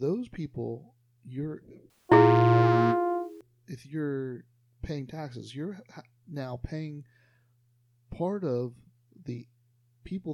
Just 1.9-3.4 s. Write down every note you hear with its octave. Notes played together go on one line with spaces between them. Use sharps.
A#2 E4 F4 G#4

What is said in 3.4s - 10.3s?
if you're paying taxes, you're now paying part of the people